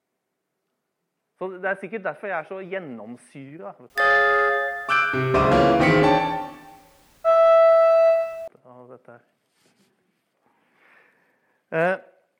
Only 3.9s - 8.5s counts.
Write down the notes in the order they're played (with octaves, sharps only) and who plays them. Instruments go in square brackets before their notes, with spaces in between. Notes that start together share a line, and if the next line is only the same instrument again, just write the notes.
[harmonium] G#4 F5 [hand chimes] C#5 A6
[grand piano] D6 E6 F#6 G6 D7
C3
D1 C#2 C5 E5 D6 D#7
E3 A#3 C#4 F4
E1 D#3 C4 B6 C#7
D4 C#5 G5 A5
[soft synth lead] E5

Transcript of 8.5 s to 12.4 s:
av dette. her. Eh,